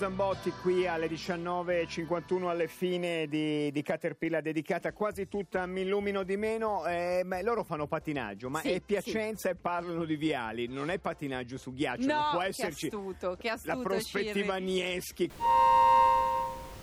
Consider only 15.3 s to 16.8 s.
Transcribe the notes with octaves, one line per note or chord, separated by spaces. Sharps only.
C5 A#5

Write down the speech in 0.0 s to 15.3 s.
Zambotti qui alle 19.51 alle fine di, di Caterpillar dedicata quasi tutta a Mi illumino di meno eh, ma loro fanno patinaggio ma Sì, è Piacenza e parlano di viali non è patinaggio su ghiaccio No, non può che esserci astuto, che astuto, la prospettiva Cirri. Nieschi